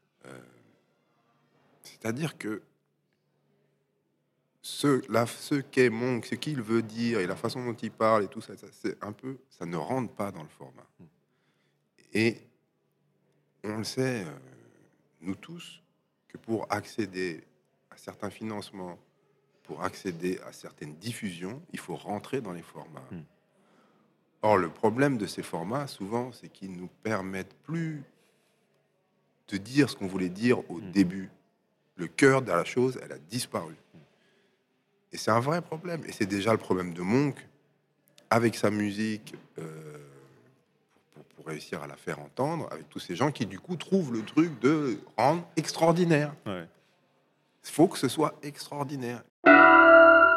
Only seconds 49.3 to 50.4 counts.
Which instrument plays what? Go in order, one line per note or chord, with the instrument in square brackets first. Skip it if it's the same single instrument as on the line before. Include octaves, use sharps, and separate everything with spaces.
[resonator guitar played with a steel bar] D4 F#4 E5 [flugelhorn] E4 [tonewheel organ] F6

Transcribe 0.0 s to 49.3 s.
Euh, C'est-à-dire que ce, la, ce qu'est Monk, ce qu'il veut dire et la façon dont il parle et tout ça, ça, c'est un peu, ça ne rentre pas dans le format. Et on le sait, euh, nous tous, que pour accéder à certains financements, pour accéder à certaines diffusions, il faut rentrer dans les formats. Mm. Or, le problème de ces formats, souvent, c'est qu'ils nous permettent plus de dire ce qu'on voulait dire au Mm. début. Le cœur de la chose, elle a disparu. Et c'est un vrai problème. Et c'est déjà le problème de Monk, avec sa musique, euh, pour, pour réussir à la faire entendre, avec tous ces gens qui, du coup, trouvent le truc de rendre extraordinaire. Ouais. Il faut que ce soit extraordinaire.